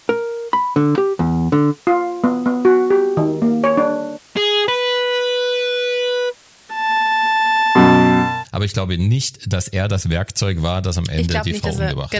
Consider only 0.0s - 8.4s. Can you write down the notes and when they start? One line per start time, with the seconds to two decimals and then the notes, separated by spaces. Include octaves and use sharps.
0.09 A#4
0.53 B5
0.76 D3
0.98 G4
1.19 E2
1.52 D3
1.87 F4
2.24 B3
2.46 B3
2.65 F#4
2.90 G4
3.17 D#3
3.42 A#3
3.64 C#5
3.77 D4
4.37 G#4
4.68 B4
6.74 A5
7.75 F#2 B2